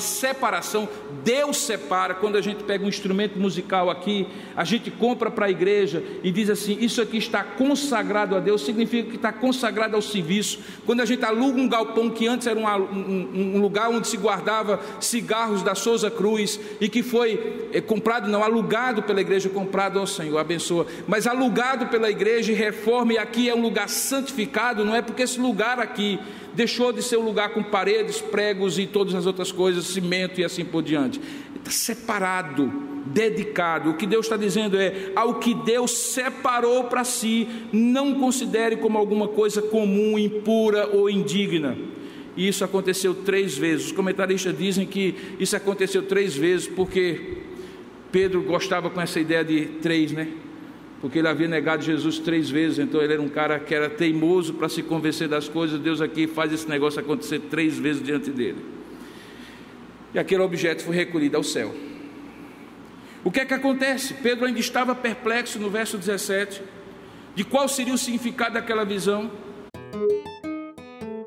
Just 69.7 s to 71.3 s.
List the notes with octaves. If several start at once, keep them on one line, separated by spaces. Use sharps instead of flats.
B2
G#3
D4
A5
D#4
B3
A3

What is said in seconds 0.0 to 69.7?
separação. Deus separa. Quando a gente pega um instrumento musical aqui, a gente compra para a igreja e diz assim: Isso aqui está consagrado a Deus, significa que está consagrado ao serviço. Quando a gente aluga um galpão que antes era um, um, um lugar onde se guardava cigarros da Souza Cruz e que foi é, comprado, não, alugado pela igreja, comprado ao Senhor, abençoa, mas alugado pela igreja e reforma, e aqui é um lugar santificado, não é porque esse lugar aqui deixou de ser um lugar com paredes, pregos e todas as outras coisas, cimento e assim por diante. Está separado, dedicado. O que Deus está dizendo é: ao que Deus separou para si, não considere como alguma coisa comum, impura ou indigna. E isso aconteceu três vezes. Os comentaristas dizem que isso aconteceu três vezes porque Pedro gostava com essa ideia de três, né? Porque ele havia negado Jesus três vezes, então ele era um cara que era teimoso para se convencer das coisas. Deus aqui faz esse negócio acontecer três vezes diante dele. E aquele objeto foi recolhido ao céu. O que é que acontece? Pedro ainda estava perplexo no verso 17 de qual seria o significado daquela visão.